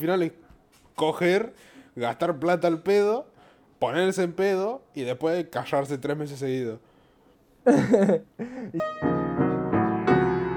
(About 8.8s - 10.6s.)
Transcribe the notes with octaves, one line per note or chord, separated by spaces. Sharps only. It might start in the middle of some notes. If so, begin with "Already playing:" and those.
Already playing: D#5
D#2 C#3 F3
C2 C3 D#3 F#3
A1 A2 F#3
C#2 C3 F3 F#4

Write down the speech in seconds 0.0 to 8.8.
final es coger, gastar plata al pedo ponerse en pedo y después callarse tres meses seguidos. y